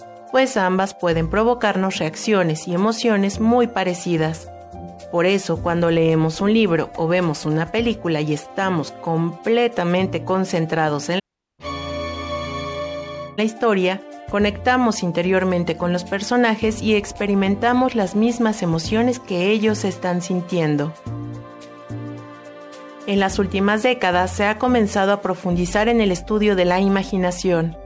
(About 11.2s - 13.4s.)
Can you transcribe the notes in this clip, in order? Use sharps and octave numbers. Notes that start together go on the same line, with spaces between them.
E2 C#3 D5 C#6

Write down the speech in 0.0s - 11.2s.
pues ambas pueden provocarnos reacciones y emociones muy parecidas. Por eso cuando leemos un libro o vemos una película y estamos completamente concentrados en